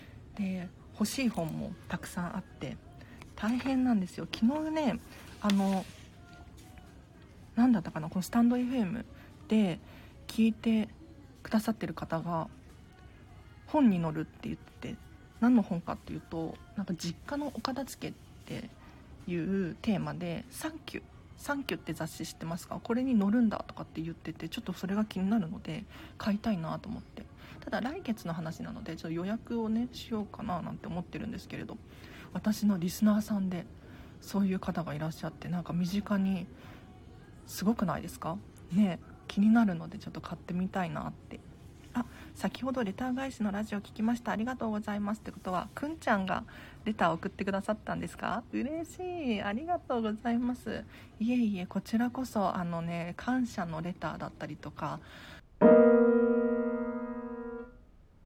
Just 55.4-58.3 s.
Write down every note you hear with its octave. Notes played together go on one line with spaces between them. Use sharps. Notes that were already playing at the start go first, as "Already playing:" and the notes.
A#3 B3 D#5